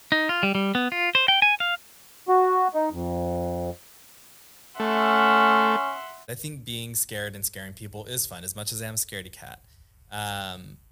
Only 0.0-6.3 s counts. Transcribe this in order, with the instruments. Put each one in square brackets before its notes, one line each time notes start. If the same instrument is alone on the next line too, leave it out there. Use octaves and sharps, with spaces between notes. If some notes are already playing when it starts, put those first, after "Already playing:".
[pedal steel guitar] D#4
F4
G3
G3
B3
F4
C5
G5
G#5
F5
[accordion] F#4
D#4
F2
[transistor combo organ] A3 [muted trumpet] C#4 [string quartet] E5 F#5 C6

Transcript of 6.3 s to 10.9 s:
i think being scared and scaring people is fun as much as i am a scaredy cat. Um,